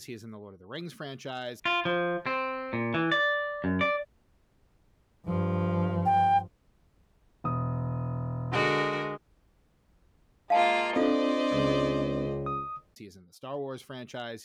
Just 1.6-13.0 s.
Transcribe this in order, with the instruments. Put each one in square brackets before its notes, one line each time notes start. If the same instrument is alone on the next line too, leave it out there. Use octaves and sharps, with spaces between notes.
[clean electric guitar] F4
F3
C4
A#2
E3
D5
F#2
D5
[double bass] G2 F3
[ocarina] G5
[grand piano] E1 D#6
[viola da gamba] D3 F#4 A#4 [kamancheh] G#3
[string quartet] G#3 A#3 F4 [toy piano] F5 A5
[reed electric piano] C4 D4 [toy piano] F4 A4 [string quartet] C5 D5 D#5
[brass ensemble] C#2 [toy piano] D#6
[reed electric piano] D#6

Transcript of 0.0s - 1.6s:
He is in the Lord of the Rings franchise.